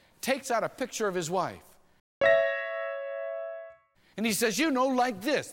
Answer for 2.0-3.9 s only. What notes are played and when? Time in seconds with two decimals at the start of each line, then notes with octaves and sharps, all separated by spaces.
2.21 C#5 E5 A#6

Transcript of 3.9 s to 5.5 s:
and he says, You know, like this.